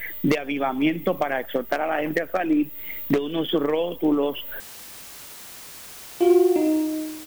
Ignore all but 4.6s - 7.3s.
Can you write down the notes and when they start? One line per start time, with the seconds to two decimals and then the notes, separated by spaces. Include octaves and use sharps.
6.21 F4 F#4
6.56 D#4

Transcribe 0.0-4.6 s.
de avivamiento para exhortar a la gente a salir, de unos rótulos